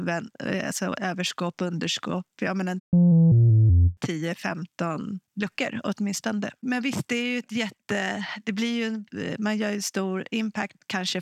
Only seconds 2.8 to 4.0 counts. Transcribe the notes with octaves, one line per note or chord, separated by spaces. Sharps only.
F3
E3
A#2
A2
F2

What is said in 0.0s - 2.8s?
eh, alltså överskåp, underskåp, ja men en